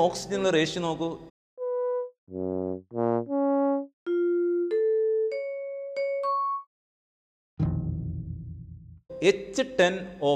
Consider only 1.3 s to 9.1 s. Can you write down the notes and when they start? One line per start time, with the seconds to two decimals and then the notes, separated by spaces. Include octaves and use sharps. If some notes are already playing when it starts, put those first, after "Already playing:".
1.60 B4
2.30 F#2
2.93 A#2
3.28 C#4
4.06 F4
4.71 A4
5.32 C#5
5.97 C#5
6.23 C#6
7.59 E1 A#1 F2 D#3